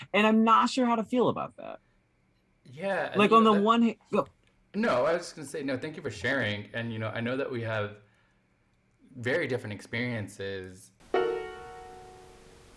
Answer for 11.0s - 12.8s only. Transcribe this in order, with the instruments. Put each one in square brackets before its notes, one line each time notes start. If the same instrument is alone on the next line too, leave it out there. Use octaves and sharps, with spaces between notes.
[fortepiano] F#4 A4 A#4 F#5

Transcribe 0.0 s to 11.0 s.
And I'm not sure how to feel about that. Yeah. Like on the that, one hand, no, I was just gonna say no. Thank you for sharing. And you know, I know that we have very different experiences.